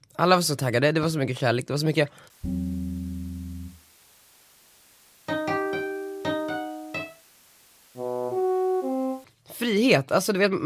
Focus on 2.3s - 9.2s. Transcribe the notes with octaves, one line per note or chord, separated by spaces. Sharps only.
E2 F#3 C4
D#4
G4
G5
D#4
F#5
E5
B2
F#4
C4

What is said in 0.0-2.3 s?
Alla var så taggade, det var så mycket kärlek, det var så mycket